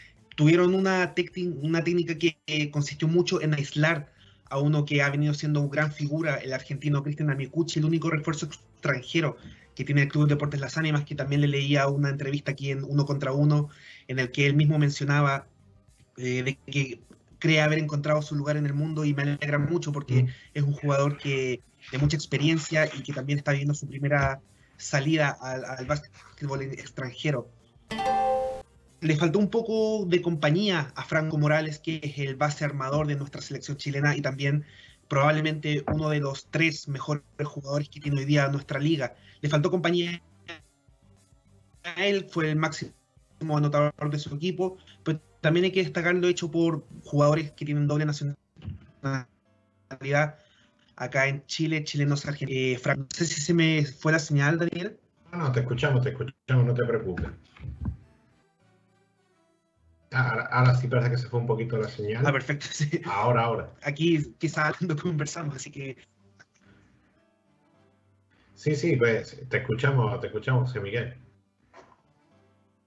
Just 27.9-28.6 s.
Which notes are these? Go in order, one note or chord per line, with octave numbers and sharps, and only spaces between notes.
A3
G4
C5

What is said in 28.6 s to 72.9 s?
Le faltó un poco de compañía a Franco Morales, que es el base armador de nuestra selección chilena y también probablemente uno de los tres mejores jugadores que tiene hoy día nuestra liga. Le faltó compañía a él, fue el máximo anotador de su equipo, pero también hay que destacar lo hecho por jugadores que tienen doble nacionalidad acá en Chile, chilenos argentinos. Eh, no sé si se me fue la señal, Daniel. No, no, te escuchamos, te escuchamos, no te preocupes. Ahora, sí parece que se fue un poquito la señal. Ah, perfecto, sí. Ahora, ahora. Aquí quizás cuando conversamos, así que... Sí, sí, pues te escuchamos, te escuchamos, Miguel.